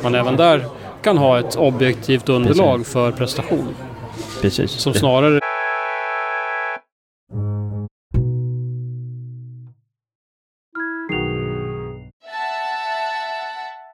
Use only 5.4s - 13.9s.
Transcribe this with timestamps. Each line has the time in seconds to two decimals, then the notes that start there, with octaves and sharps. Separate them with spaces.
5.41 A4 B4 C#5 E5 G5 G#5
7.32 G#2
8.14 B2 D#4
10.75 E4 F6 G#6
11.09 B1 G2 B2 D#3 F#4 G#4 C7 F7
12.27 E5 F#5 A5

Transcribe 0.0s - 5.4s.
man även där kan ha ett objektivt underlag Precis. för prestation. Precis. Som snarare